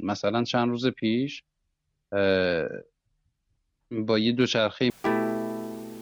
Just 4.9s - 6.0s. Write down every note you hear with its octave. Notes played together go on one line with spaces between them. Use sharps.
B2 A3 E4 G4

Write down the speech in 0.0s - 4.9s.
مثلا چند روز پیش با یه دوچرخه